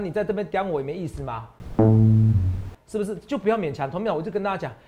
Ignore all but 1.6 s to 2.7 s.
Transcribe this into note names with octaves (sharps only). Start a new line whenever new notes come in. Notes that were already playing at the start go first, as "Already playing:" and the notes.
A2
F#2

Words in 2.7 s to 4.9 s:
是不是？就不要勉强。同样我就跟大家讲，